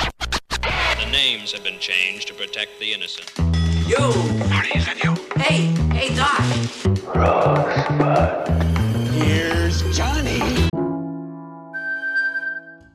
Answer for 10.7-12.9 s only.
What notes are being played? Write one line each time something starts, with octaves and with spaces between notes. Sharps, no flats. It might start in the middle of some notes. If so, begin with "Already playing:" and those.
E3 C#4 F4
G6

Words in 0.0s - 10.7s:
The names have been changed to protect the innocent. Yo! Marty, is that you? Hey, hey, Doc! Here's Johnny!